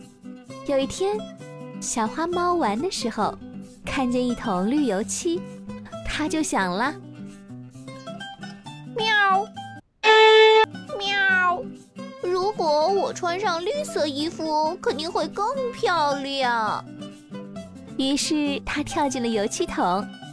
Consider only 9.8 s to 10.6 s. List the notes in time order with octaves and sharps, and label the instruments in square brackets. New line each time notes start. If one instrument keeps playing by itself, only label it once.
[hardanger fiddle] A4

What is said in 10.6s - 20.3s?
喵！如果我穿上绿色衣服，肯定会更漂亮。于是它跳进了油漆桶，